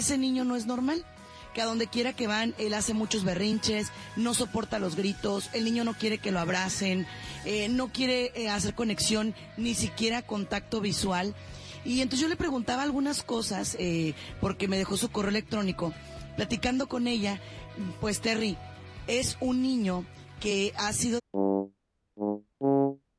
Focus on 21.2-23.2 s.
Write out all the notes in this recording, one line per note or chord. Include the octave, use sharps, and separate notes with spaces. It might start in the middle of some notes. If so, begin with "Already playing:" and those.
G2
G#2
C#3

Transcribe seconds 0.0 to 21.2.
ese niño no es normal que a donde quiera que van, él hace muchos berrinches, no soporta los gritos, el niño no quiere que lo abracen, eh, no quiere eh, hacer conexión, ni siquiera contacto visual. Y entonces yo le preguntaba algunas cosas, eh, porque me dejó su correo electrónico, platicando con ella, pues Terry, es un niño que ha sido